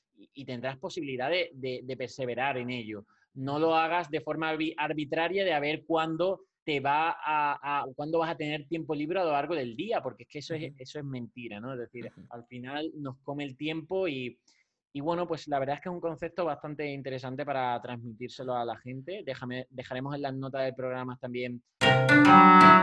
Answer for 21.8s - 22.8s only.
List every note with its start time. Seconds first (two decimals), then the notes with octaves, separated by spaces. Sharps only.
21.81 C3 A#4
22.09 D4
22.25 F#3 G3
22.61 E4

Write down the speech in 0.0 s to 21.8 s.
y, tendrás posibilidad de perseverar en ello no lo hagas de forma arbitraria de a ver cuándo te va a, cuándo vas a tener tiempo libre a lo largo del día, porque es que eso, es, eso es mentira, ¿no? Es decir, al final nos come el tiempo y, bueno, pues la verdad es que es un concepto bastante interesante para transmitírselo a la gente. Déjame, dejaremos en las notas del programa también